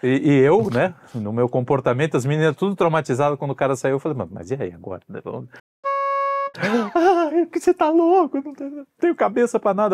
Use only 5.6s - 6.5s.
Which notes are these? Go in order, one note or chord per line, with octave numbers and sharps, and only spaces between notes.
C#5